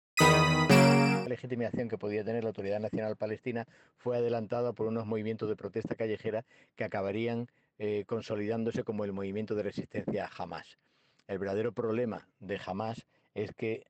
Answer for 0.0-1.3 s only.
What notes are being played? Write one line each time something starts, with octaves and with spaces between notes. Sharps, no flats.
E2 D#3 B5 D#6 B6 D#7
C#3 F#3 A#3 D7 E7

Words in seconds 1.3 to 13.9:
legitimación que podía tener la Autoridad Nacional Palestina fue adelantada por unos movimientos de protesta callejera que acabarían eh, consolidándose como el movimiento de resistencia a Hamas. El verdadero problema de Hamas es que